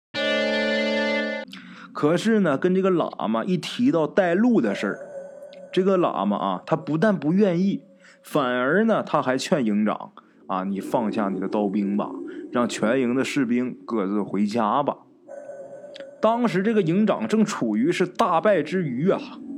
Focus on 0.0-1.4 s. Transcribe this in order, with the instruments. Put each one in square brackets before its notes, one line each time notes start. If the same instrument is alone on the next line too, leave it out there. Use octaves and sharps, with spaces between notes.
[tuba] A3 [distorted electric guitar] D4 [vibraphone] C5 D#5 G#5 [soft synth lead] C#5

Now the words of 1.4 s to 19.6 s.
可是呢，跟这个喇嘛一提到带路的事儿，这个喇嘛啊，他不但不愿意，反而呢，他还劝营长啊，你放下你的刀兵吧，让全营的士兵各自回家吧。当时这个营长正处于是大败之余啊，